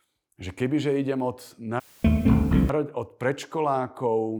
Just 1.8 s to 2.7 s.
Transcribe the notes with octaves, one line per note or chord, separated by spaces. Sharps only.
D#2 A3
G1 A2 A3 C4
F1 C2 F2 D3